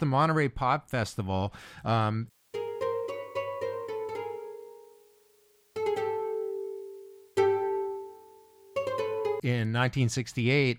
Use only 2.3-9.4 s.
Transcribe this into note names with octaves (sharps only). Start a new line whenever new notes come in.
G#4 A#4
A#4 C5
B4 C#5
B4 C#5
A#4 C5
A4 B4
A4
G#4 A#4
A4
G#4
G4 A4
G4 A4
C#5
C5
A4 B4
G#4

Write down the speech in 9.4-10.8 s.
in 1968,